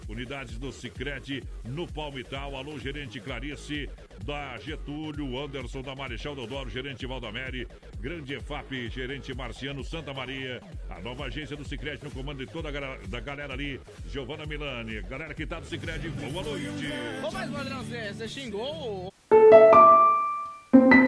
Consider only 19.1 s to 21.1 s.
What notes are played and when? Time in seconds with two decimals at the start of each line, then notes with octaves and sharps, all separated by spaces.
19.31 A4
19.52 E5
19.73 D6
20.73 C4
20.91 B6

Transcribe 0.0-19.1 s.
Unidades do Sicredi no Palmital. Alô, gerente Clarice da Getúlio, Anderson da Marechal Deodoro, gerente Valdamere, Grande EFAP, gerente Marciano Santa Maria. A nova agência do Sicredi no comando de toda a galera, da galera ali. Giovana Milani, galera que tá do Cicred, boa noite. Ô, mas, Padrão, você você xingou